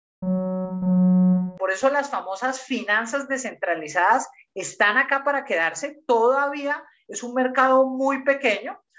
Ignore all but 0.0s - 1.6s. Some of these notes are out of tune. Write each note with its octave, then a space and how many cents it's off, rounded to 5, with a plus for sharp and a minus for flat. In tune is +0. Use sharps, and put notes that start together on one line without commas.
F#3 +5
F#3 -20